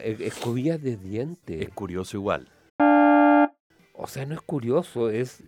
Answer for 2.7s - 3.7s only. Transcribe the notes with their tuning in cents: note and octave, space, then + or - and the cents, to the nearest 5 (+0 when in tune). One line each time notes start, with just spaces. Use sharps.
D4 +0 F5 +0 G#5 -35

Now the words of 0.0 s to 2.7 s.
eh, escobillas de dientes. Es curioso igual.